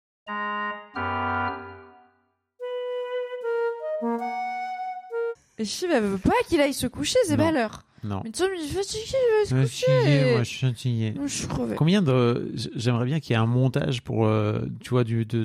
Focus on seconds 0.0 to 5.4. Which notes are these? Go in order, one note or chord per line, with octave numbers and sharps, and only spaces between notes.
G#3 A#5
F#2 B3 G4 F6
B4
A#4
D#5
A#3
F#5
A#4